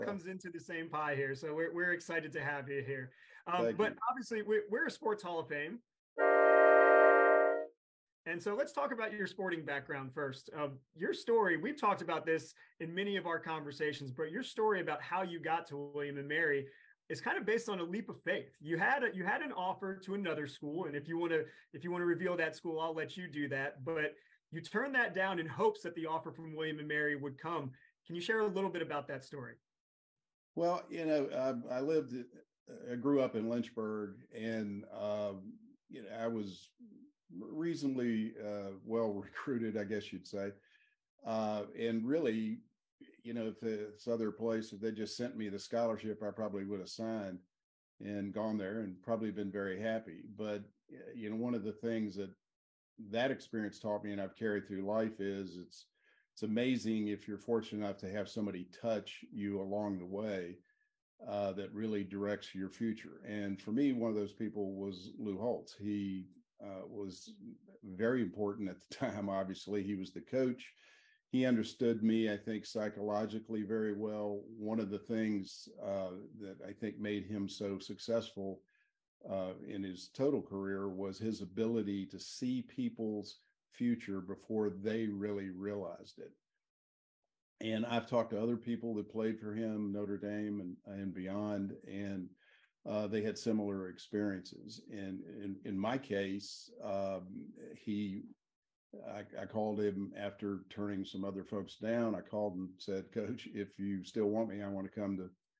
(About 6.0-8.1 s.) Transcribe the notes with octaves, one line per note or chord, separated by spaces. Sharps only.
D4 F4 G4 A#4 C5 D#5